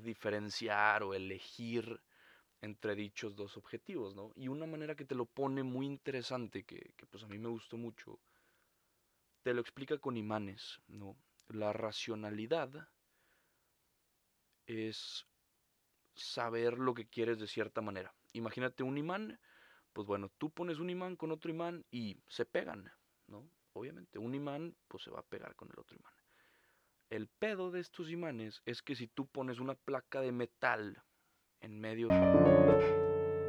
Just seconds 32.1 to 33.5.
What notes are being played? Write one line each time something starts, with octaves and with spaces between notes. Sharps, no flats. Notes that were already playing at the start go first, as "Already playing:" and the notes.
Already playing: F#2 D#5
D5
D3 F3
C#5
A4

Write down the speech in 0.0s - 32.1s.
diferenciar o elegir entre dichos dos objetivos, ¿no? Y una manera que te lo pone muy interesante, que, que pues a mí me gustó mucho, te lo explica con imanes, ¿no? La racionalidad es saber lo que quieres de cierta manera. Imagínate un imán pues bueno, tú pones un imán con otro imán y se pegan, ¿no? Obviamente, un imán pues se va a pegar con el otro imán. El pedo de estos imanes es que si tú pones una placa de metal en medio